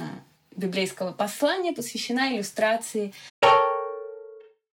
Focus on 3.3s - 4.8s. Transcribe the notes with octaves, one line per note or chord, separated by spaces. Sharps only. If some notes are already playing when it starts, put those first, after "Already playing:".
A4 A#4 C#5 G5 A5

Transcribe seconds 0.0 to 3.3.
библейского послания посвящена иллюстрации